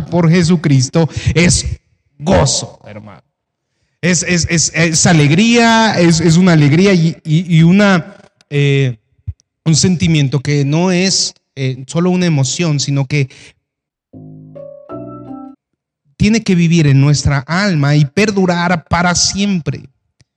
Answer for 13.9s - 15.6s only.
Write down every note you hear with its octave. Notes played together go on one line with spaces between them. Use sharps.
G#1
C#5 D5
B1 D4 F4 E5 E6
C4 D4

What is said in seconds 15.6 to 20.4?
tiene que vivir en nuestra alma y perdurar para siempre.